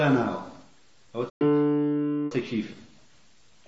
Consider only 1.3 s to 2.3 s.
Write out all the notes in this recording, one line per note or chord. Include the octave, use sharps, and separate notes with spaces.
D3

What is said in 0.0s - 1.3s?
داناوە. ئەوە